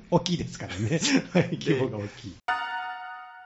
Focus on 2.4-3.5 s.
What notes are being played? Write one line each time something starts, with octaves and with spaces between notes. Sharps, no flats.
F#5 A#5 D#6 F6 F#6 A6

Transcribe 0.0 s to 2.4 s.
大きいですからね、規模が大きい。